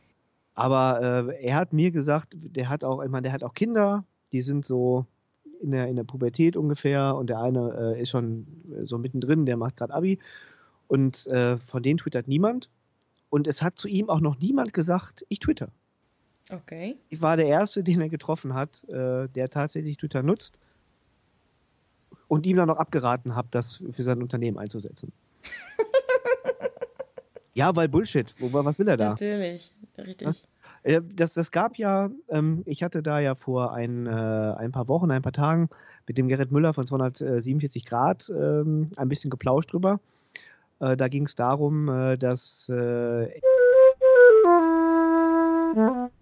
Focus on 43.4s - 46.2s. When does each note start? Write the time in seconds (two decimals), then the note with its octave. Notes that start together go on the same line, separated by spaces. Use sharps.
43.43 C5
43.58 B4
43.73 C5
44.01 C5
44.15 B4
44.30 A4
44.44 F4
44.59 E4
45.75 A3
45.88 C4
45.93 B3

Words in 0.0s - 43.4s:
Aber äh, er hat mir gesagt, der hat auch, ich meine, der hat auch Kinder, die sind so in der, in der Pubertät ungefähr und der eine äh, ist schon so mittendrin, der macht gerade Abi und äh, von denen twittert niemand. Und es hat zu ihm auch noch niemand gesagt, ich twitter. Okay. Ich war der Erste, den er getroffen hat, äh, der tatsächlich Twitter nutzt und ihm dann noch abgeraten habe, das für sein Unternehmen einzusetzen. ja, weil Bullshit. Was will er da? Natürlich. Richtig. Äh, Das, das gab ja, ähm, ich hatte da ja vor ein, äh, ein paar Wochen, ein paar Tagen mit dem Gerrit Müller von 247 Grad ähm, ein bisschen geplauscht drüber. Äh, da ging es darum, äh, dass äh,